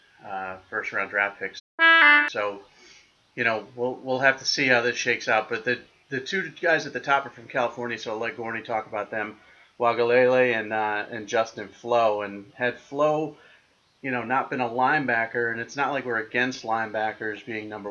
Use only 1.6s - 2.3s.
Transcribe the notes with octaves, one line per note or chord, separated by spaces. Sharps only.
E4
D4